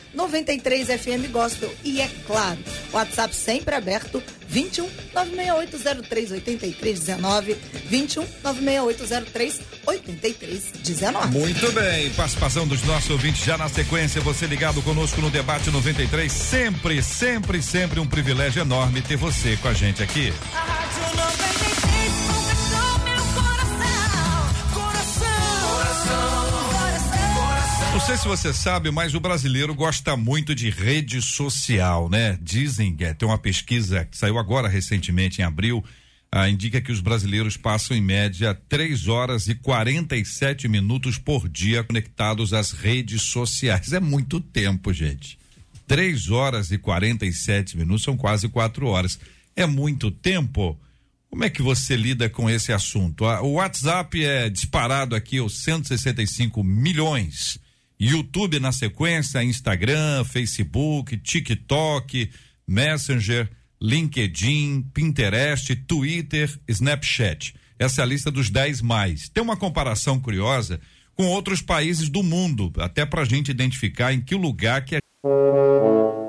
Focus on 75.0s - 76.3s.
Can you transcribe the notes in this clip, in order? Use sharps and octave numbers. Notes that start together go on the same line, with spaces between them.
C#3
C#3
A2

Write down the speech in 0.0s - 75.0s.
93 FM Gospel. E é claro, WhatsApp sempre aberto 21 96803 8319 21 96803 8319. Muito bem, participação dos nossos ouvintes já na sequência, você ligado conosco no debate 93, sempre, sempre, sempre um privilégio enorme ter você com a gente aqui. A Rádio 93 sei se você sabe, mas o brasileiro gosta muito de rede social, né? Dizem, é, tem uma pesquisa que saiu agora recentemente em abril, ah, indica que os brasileiros passam em média 3 horas e 47 minutos por dia conectados às redes sociais. É muito tempo, gente. 3 horas e 47 minutos são quase quatro horas. É muito tempo? Como é que você lida com esse assunto? Ah, o WhatsApp é disparado aqui aos 165 milhões. YouTube na sequência, Instagram, Facebook, TikTok, Messenger, LinkedIn, Pinterest, Twitter, Snapchat. Essa é a lista dos 10 mais. Tem uma comparação curiosa com outros países do mundo, até para a gente identificar em que lugar que a